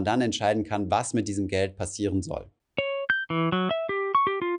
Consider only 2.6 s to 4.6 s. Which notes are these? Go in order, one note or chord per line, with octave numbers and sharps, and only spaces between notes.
C#5
G6
E3
F#3
E5
G4
C#6
G4
F4